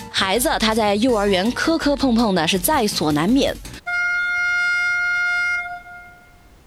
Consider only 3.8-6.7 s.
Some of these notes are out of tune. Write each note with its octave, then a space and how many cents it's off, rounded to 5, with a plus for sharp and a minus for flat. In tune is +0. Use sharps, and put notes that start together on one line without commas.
F5 +30